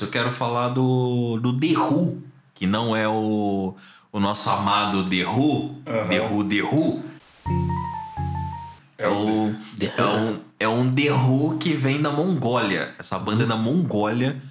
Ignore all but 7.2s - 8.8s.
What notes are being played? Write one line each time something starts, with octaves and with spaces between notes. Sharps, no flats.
F2 C#3 F3 A#5
A#5
B5
A#5
A5
F2 C#3 F3 G#5
A5
A#5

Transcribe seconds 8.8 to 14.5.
É, o, The é, um, é um The Who que vem da Mongólia. Essa banda é da Mongólia.